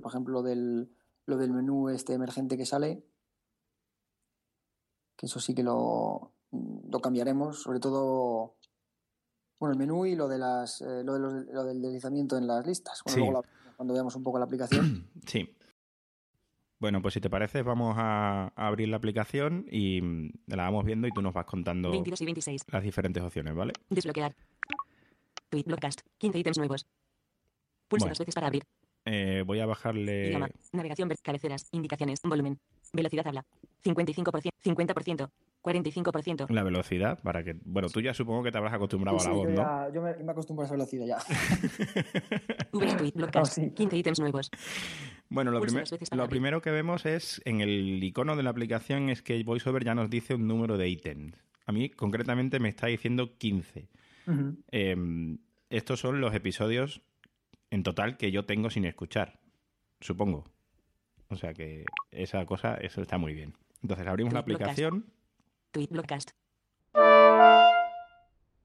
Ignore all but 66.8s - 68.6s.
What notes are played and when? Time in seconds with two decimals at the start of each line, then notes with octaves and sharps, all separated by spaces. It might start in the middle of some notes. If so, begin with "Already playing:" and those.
66.95 A3 E4 D5
67.40 F5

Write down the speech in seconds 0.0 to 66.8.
ejemplo, del, lo del menú este emergente que sale, que eso sí que lo, lo cambiaremos, sobre todo bueno, el menú y lo de las eh, lo, de los, lo, del deslizamiento en las listas. Bueno, sí. luego la, cuando veamos un poco la aplicación. Sí. Bueno, pues si te parece, vamos a, a, abrir la aplicación y la vamos viendo y tú nos vas contando 22 y 26. las diferentes opciones, ¿vale? Desbloquear. Tweet Broadcast. 15 ítems nuevos. Pulsa bueno. dos veces para abrir. Eh, voy a bajarle. Idioma. Navegación. Cabeceras. Indicaciones. Volumen. Velocidad habla. 55%. 50%. 45%. La velocidad, para que. Bueno, tú ya supongo que te habrás acostumbrado sí, a la voz, yo ¿no? Yo me, me, acostumbro a esa velocidad ya. VStuit, Broadcast, oh, sí. 15 ítems nuevos. Bueno, lo, primer, lo primero que vemos es en el icono de la aplicación es que VoiceOver ya nos dice un número de ítems. A mí, concretamente, me está diciendo 15. Uh -huh. eh, estos son los episodios en total que yo tengo sin escuchar, supongo. O sea que esa cosa, eso está muy bien. Entonces abrimos la aplicación. Tweet Broadcast.